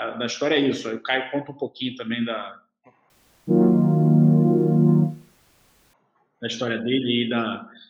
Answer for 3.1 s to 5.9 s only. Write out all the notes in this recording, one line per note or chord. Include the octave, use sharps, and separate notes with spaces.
D#3 F#3 A#3 F4